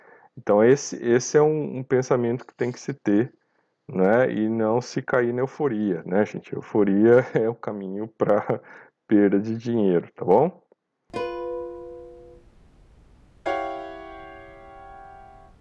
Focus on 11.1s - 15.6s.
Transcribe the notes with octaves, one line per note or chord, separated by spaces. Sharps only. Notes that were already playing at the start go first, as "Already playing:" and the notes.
F4 B4
E4 G4 C#5 F5 F#5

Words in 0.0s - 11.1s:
Então, esse, esse é um, um pensamento que tem que se ter, né? E não se cair na euforia, né, gente? Euforia é o caminho para perda de dinheiro, tá bom?